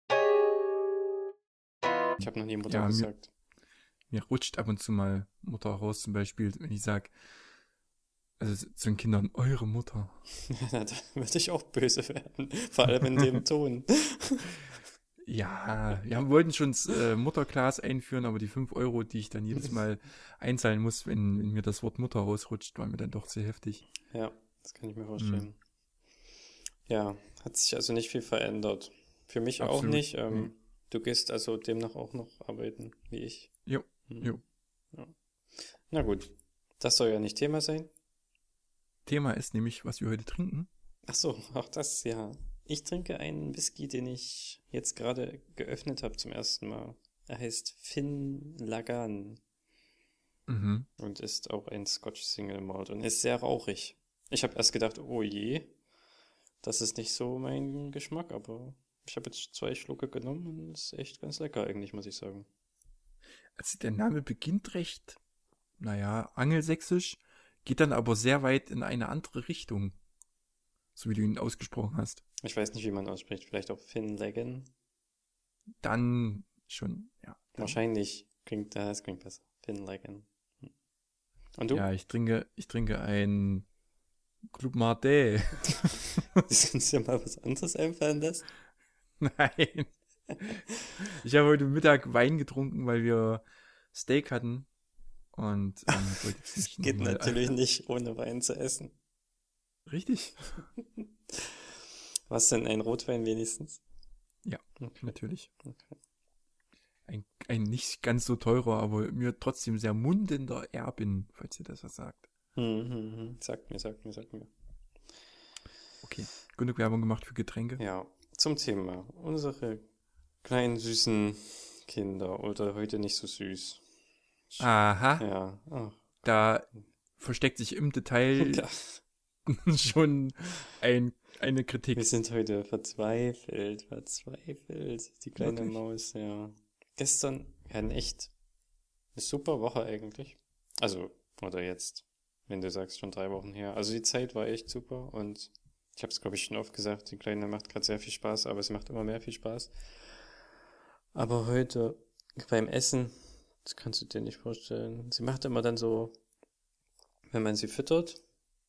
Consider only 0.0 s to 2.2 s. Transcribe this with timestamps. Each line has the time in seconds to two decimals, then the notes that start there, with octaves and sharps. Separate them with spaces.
0.10 G4 G#4 C#5 D#5
1.83 E3 B3 D#4 F4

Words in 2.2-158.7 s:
Ich habe noch nie Mutter Ja, mir- gesagt. mir rutscht ab und zu mal Mutter raus, zum Beispiel, wenn ich sag, also zu den Kindern, eure Mutter. Da würde ich auch böse werden. Vor allem in dem Ton. Ja, wir wollten schon das äh, Mutterglas einführen, aber die fünf Euro, die ich dann jedes Mal einzahlen muss, wenn, wenn mir das Wort Mutter rausrutscht, war mir dann doch sehr heftig. Ja, das kann ich mir vorstellen. Ja, hat sich also nicht viel verändert. Für mich auch Absolut. nicht. Ähm, Nee. Du gehst also demnach auch noch arbeiten, wie ich. Jo, Hm. jo. Ja. Na gut, das soll ja nicht Thema sein. Thema ist nämlich, was wir heute trinken. Ach so, auch das, ja. Ich trinke einen Whisky, den ich jetzt gerade geöffnet habe zum ersten Mal. Er heißt Finn Lagan Mhm. und ist auch ein Scotch Single Malt und ist sehr rauchig. Ich habe erst gedacht, oh je, das ist nicht so mein Geschmack, aber ich habe jetzt zwei Schlucke genommen und ist echt ganz lecker eigentlich, muss ich sagen. Also der Name beginnt recht, naja, angelsächsisch, geht dann aber sehr weit in eine andere Richtung. So wie du ihn ausgesprochen hast. Ich weiß nicht, wie man ausspricht, vielleicht auch Finn Lagan. Dann schon, ja. Dann, Wahrscheinlich klingt das klingt besser. Finn Lagan. Hm. Und du? Ja, ich trinke, ich trinke ein Club Mate. Ist uns ja mal was anderes einfallen lassen? Nein. Ich habe heute Mittag Wein getrunken, weil wir Steak hatten. Und ähm, wollte jetzt nicht Geht natürlich nicht, ohne Wein zu essen. Richtig. Was denn ein Rotwein wenigstens? Ja, Okay. natürlich. okay. Ein, ein nicht ganz so teurer, aber mir trotzdem sehr mundender Erbin, falls ihr das was sagt. Hm, hm, hm. Sagt mir, sagt mir, sagt mir. Okay. Genug Werbung gemacht für Getränke. Ja, zum Thema. Unsere kleinen süßen Kinder oder heute nicht so süß. Aha. Ja, ach, Da versteckt sich im Detail ja. schon ein, eine Kritik. Wir sind heute verzweifelt, verzweifelt. Die kleine Wirklich? Maus, ja. Gestern, wir hatten echt eine super Woche eigentlich. Also, oder jetzt, wenn du sagst, schon drei Wochen her. Also die Zeit war echt super und ich habe es, glaube ich, schon oft gesagt, die Kleine macht gerade sehr viel Spaß, aber es macht immer mehr viel Spaß. Aber heute beim Essen, das kannst du dir nicht vorstellen. Sie macht immer dann so, wenn man sie füttert,